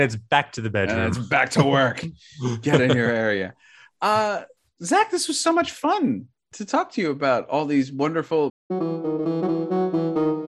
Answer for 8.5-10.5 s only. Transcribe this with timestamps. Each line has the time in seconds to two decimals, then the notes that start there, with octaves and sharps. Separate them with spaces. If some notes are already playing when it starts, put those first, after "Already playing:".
8.70 F#3
8.81 E3
9.04 D#3
9.19 D#3
9.26 E3
9.43 F#3
9.48 E3
9.71 F#3
9.93 E3
10.15 D#3